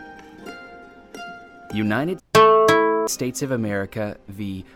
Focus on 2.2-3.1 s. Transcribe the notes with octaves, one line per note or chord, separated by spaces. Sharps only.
A3
E4